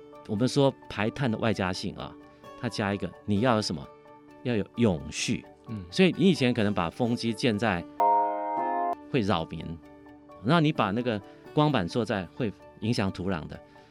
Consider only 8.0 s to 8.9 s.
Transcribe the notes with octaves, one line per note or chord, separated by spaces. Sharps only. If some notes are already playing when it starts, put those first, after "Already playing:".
Already playing: G#3 D#4 C5 F5
C4 F4 C5